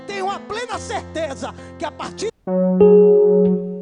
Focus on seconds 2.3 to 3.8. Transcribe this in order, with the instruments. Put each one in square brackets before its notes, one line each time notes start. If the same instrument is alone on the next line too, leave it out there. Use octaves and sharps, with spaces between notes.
[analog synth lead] F#3
[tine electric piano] G#4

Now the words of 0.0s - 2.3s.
tenho a plena certeza que a partir